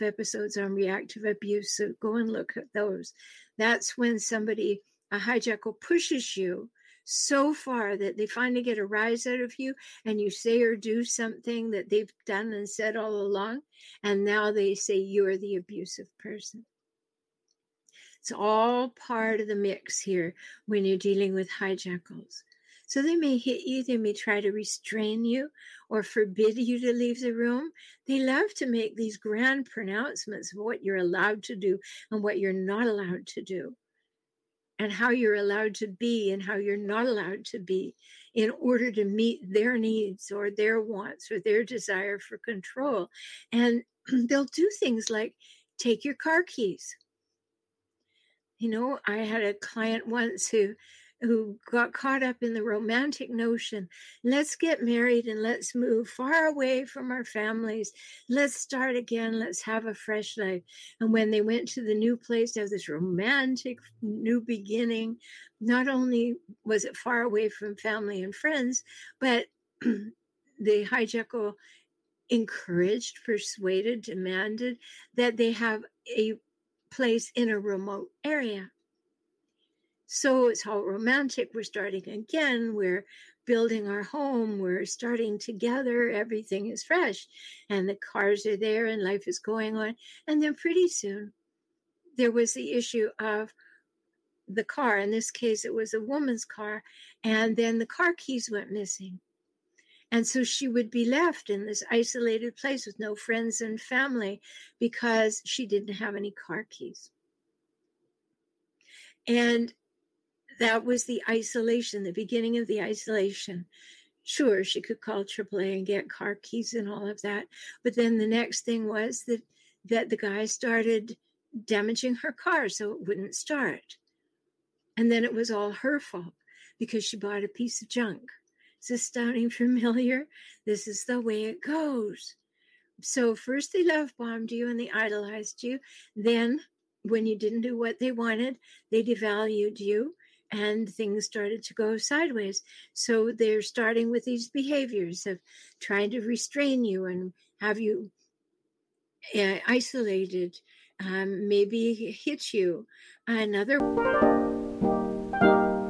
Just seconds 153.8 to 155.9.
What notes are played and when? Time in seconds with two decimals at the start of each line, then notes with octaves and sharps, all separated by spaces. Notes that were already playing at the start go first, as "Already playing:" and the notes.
Already playing: A#3 D4 G4
153.97 A#4
154.05 C5
154.14 D5
154.21 A#3 D4 G4 D#5
154.81 G3 A#3 D#4 G4
155.33 G5
155.41 G3 A#3 D#4 G4 F5